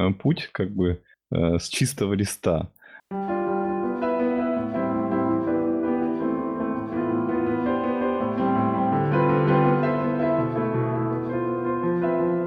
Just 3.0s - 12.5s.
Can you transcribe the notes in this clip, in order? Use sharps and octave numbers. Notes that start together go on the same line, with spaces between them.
G3
D4 F4
G3
D4 F4
B3
E4 B4 E5
B3
E4 B4 E5
A2
G3 C4 E4
A2
G3 C4 E4
E3
B3 D4 G4 B4
E3
B3 D4 G4 B4
E3
A3 C4
E3
A3 C4
A2
E3 B3 F4
A2
E3 B3 F4
B3
D4 G4 C5
B3
D4 G4 C5
A2
G3 C4
A2
G3 C4
D3
G3 C4 F4 B4
D3
G3 C4 F4 B4
B3
E4 A4 C5 E5
B3
E4 A4 C5 E5
B2
A3 E4
B2
A3 E4
B3
F4 C5
B3
F4 C5
F3
C4 F4 B4 E5
F3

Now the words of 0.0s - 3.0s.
путь, как бы, с чистого листа.